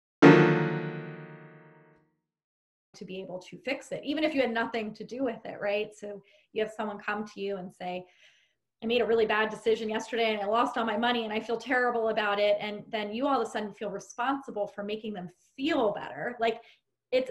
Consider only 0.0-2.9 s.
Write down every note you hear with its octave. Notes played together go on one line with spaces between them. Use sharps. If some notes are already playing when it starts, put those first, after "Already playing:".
D3 D#3 F3 F#3 A#3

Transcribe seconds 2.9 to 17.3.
to be able to fix it, even if you had nothing to do with it, right? So you have someone come to you and say, I made a really bad decision yesterday and I lost all my money and I feel terrible about it. And then you all of a sudden feel responsible for making them feel better. Like it's